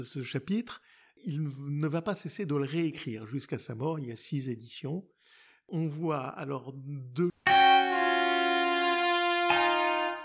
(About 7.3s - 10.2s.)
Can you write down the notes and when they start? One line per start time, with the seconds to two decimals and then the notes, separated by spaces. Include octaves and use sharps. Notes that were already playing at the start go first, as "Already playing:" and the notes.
7.47 C#4 F#4 G5
7.92 F4
9.50 D#4 G#5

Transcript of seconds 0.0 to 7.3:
ce chapitre, il ne va pas cesser de le réécrire jusqu'à sa mort. Il y a six éditions on voit alors deux